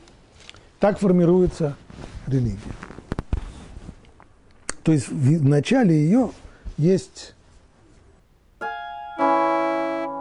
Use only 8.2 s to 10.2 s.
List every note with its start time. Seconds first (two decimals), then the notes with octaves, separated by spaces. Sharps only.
8.61 F5 G#5
9.18 E3 C#4 E4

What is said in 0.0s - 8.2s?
так формируется религия. То есть в начале ее есть